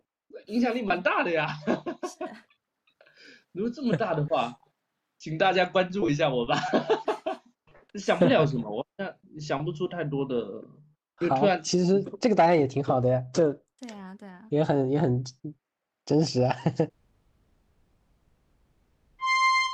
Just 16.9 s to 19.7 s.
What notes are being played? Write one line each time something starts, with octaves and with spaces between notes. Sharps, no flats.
C6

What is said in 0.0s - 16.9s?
影响力蛮大的呀。如果这么大的话，请大家关注一下我吧。想不了什么，我想想不出太多的，就突好，然其实这个答案也挺好的呀，这对啊，对啊，也很也很真实啊。